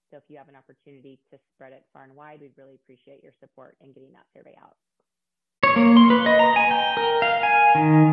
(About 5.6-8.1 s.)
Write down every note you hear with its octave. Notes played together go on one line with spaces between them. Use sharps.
C#5
A#3
C6
B4
D#5
A#5
G#5
G5
A#4
F5
G#5
D#3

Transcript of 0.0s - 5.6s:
So if you have an opportunity to spread it far and wide, we'd really appreciate your support in getting that survey out.